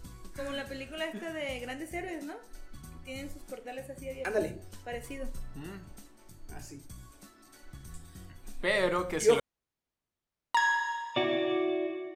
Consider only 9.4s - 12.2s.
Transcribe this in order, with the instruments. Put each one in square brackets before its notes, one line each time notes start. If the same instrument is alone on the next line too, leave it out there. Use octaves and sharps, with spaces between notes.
[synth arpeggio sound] A#5 G#6
[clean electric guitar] E4 F#4 D5